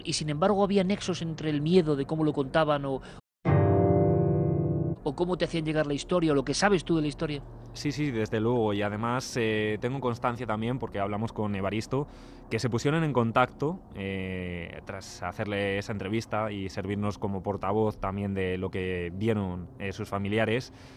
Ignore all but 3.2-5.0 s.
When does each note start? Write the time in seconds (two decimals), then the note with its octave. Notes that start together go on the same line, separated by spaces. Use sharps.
3.45 F1 E2 G2 A#2 D3 A#6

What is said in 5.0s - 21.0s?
cómo te hacían llegar la historia o lo que sabes tú de la historia. Sí, sí, desde luego. Y además eh, tengo constancia también, porque hablamos con Evaristo, que se pusieron en contacto tras hacerle esa entrevista y servirnos como portavoz también de lo que vieron sus familiares